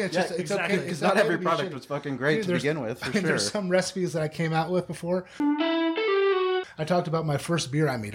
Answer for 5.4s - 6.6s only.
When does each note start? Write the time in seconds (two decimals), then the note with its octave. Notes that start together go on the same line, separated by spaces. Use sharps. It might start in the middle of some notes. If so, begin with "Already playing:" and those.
Already playing: D4
5.60 E4
5.97 A4
6.08 G4
6.32 F#4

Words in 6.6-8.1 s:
I talked about my first beer I made.